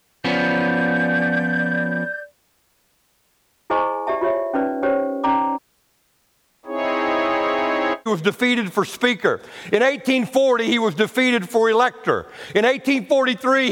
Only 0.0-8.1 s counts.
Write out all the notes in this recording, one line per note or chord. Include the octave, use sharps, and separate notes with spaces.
F3 B3 C#4 D5 G6
E4 G#4 C5 D#5 G#5 C#6
G4 D5 E5 A5
F4 G4 C#5 E5
C#4 D#4 B4 D5
C#4 G4 C5 C#5
C#4 D#4 D5 A#5 D6
C4 D#4 E4 G#4 C#5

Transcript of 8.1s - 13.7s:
was defeated for speaker. In 1840, he was defeated for elector. In 1843,